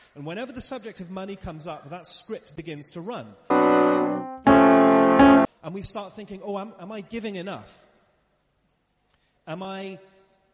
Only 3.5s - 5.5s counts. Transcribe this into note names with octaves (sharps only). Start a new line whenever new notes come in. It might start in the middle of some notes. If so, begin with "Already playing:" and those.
Already playing: B2 F#3 B3 C4 D4
C3 F3 A3 C#4
C#4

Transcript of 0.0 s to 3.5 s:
And whenever the subject of money comes up, that script begins to run.